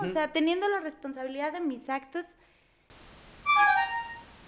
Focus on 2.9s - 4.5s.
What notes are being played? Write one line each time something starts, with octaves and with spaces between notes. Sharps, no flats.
D6
G#5
G5
A#5